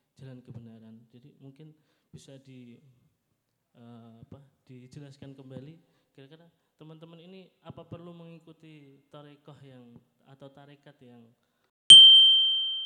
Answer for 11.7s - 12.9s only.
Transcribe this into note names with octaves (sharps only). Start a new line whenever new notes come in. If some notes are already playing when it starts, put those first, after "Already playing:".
G7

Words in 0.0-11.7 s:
jalan kebenaran. Jadi mungkin bisa di uh, apa dijelaskan kembali kira-kira teman-teman ini apa perlu mengikuti tarekoh yang atau tarekat yang